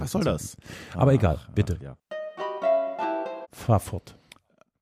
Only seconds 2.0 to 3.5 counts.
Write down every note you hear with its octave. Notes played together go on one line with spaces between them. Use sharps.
D#5
F#4 G4 D#5 B5
C#4 E5 F5
E4 G4 B4 A5
C5